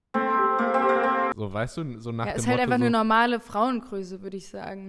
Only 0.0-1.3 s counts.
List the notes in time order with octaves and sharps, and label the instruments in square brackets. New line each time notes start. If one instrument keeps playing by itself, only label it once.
[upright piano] A3 [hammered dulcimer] C4
[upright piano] G4
[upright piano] A3 [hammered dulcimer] A#3
[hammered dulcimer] C4
[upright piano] G4
[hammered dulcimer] A#3
[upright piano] A3 [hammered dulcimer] C4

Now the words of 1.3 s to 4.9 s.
So, weißt du, so nach Ja, dem ist halt Motto einfach so, eine normale Frauengröße, würde ich sagen.